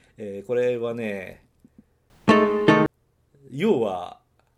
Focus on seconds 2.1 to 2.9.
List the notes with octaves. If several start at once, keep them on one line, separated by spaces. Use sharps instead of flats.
G#3 A3 D#4 A4
D#3 A3 D#4 A4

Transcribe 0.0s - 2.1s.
えーこれはね、